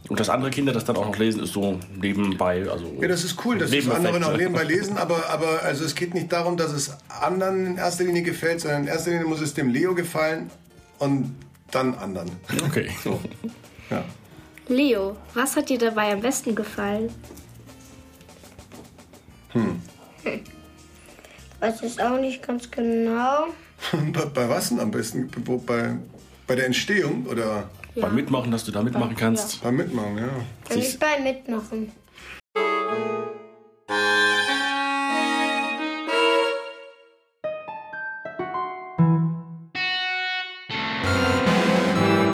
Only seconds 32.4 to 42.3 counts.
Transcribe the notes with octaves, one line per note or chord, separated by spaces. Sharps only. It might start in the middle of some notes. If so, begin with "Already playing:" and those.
G3 E4 G#4 A4 C#5
A#2 A3 G#4
G#2 G5 G#5 A6
C#4
A#3 D#4 D#5
D#4
E4 A#4 C#5 F6
D#5
A5
G6
E5
F#4
C6
E3
F#4
C2 A3
F#2 B3 C4 F6
F#2 E3 F3 G#3
G#2 E3 G3 E6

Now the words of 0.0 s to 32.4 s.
Und dass andere Kinder das dann auch noch lesen, ist so nebenbei. Also Ja, das ist cool, dass das andere noch nebenbei lesen, aber, aber also es geht nicht darum, dass es anderen in erster Linie gefällt, sondern in erster Linie muss es dem Leo gefallen und dann anderen. Okay. Ja. Leo, was hat dir dabei am besten gefallen? Weiß es auch nicht ganz genau. bei, bei was denn am besten? Wo, bei, bei der Entstehung oder Beim Mitmachen, dass du da mitmachen kannst. beim Mitmachen, ja. Eigentlich beim Mitmachen.